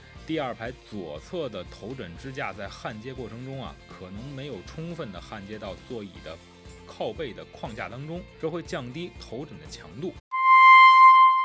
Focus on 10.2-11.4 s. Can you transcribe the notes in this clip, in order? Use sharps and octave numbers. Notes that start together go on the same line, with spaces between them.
C6